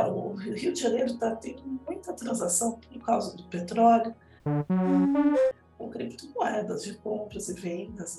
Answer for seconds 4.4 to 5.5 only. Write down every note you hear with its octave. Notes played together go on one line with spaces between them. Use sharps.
D3
F#3
C#4
D4
C5